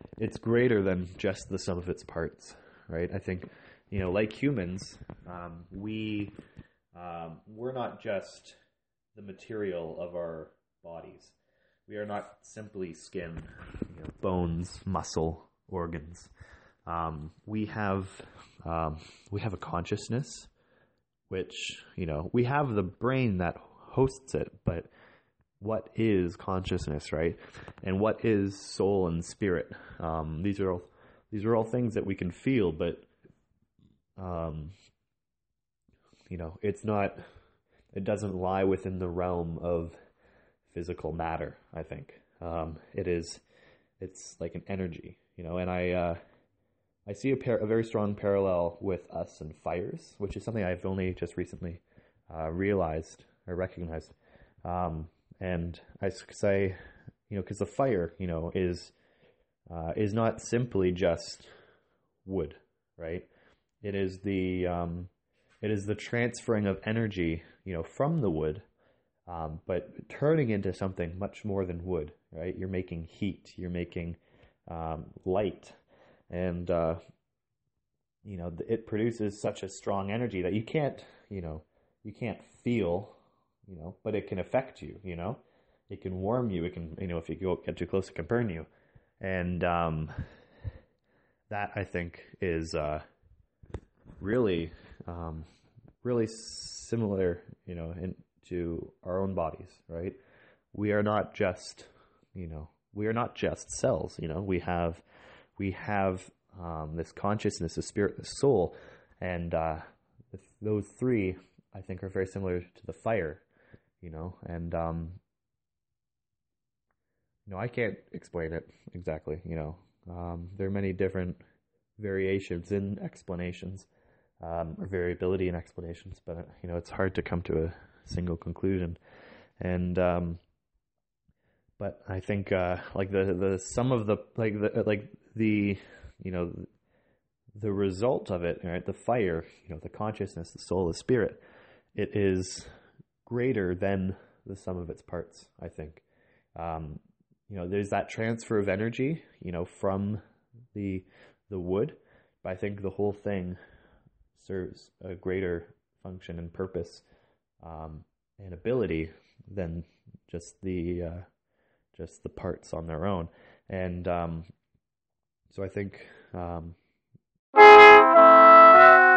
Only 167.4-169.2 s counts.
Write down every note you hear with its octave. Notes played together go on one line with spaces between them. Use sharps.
C4 E4 G#4
A3 C4 E4 E5
C4 F#4